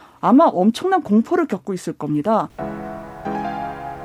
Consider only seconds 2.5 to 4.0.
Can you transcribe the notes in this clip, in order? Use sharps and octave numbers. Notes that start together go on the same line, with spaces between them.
C#2 C#3 E3 G#3 E5 F#5
C#2 C#3 E3 G#3 G5
G#5
F5 G5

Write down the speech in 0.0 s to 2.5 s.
아마 엄청난 공포를 겪고 있을 겁니다.